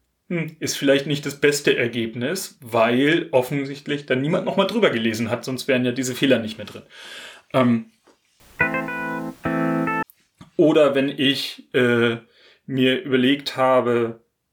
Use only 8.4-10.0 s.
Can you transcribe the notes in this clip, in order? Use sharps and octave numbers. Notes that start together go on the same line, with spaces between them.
E3 A3 C4 B4
C5
B4
E3 A3 C4
A4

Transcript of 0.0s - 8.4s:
hm, ist vielleicht nicht das beste Ergebnis, weil offensichtlich dann niemand nochmal drüber gelesen hat, sonst wären ja diese Fehler nicht mehr drin. Ähm,